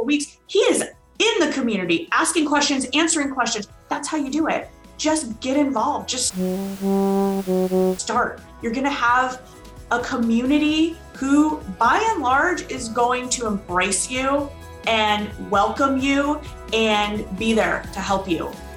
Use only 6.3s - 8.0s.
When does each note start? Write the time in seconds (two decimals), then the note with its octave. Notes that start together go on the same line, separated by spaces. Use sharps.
6.34 F#3
6.56 G3
6.79 G3
7.46 F#3
7.70 F#3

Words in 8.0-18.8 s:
start. You're going to have a community who, by and large, is going to embrace you and welcome you and be there to help you.